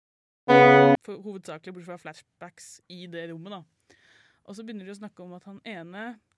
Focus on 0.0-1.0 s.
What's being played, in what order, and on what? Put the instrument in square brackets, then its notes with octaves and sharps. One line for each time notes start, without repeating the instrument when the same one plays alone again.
[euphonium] C#3 [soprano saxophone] B3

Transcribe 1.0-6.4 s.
for, hovedsakelig bortsett fra flashbacks i det rommet. da. Og så begynner de å snakke om at han ene